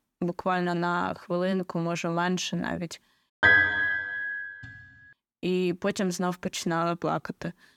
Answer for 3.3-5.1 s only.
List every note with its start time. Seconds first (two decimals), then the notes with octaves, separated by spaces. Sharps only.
3.43 G6 G#6 B6